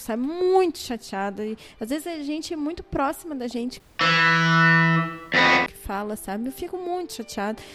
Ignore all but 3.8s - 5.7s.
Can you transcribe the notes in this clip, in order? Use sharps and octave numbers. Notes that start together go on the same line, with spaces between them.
E3
F2 B3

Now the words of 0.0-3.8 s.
sabe? Muito chateada. E, às vezes é gente muito próxima da gente